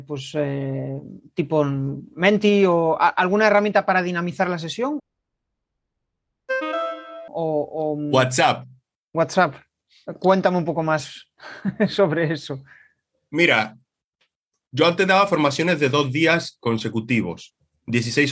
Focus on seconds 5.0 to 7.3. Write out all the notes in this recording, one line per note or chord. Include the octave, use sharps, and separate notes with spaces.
C5
D#4
E5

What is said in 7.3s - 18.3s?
O, WhatsApp. WhatsApp. Cuéntame un poco más sobre eso. Mira, Yo antes daba formaciones de dos días consecutivos, 16